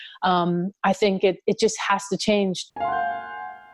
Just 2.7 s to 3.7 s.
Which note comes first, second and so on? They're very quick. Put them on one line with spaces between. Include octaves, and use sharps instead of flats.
G#5 F5 C6 F#5 G6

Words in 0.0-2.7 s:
Um, I think it, it just has to change.